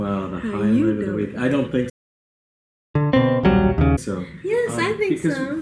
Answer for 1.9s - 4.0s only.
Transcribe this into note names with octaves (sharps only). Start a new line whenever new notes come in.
D3
B2 C4
D#1 B1 F#3 G3
D#2 C#3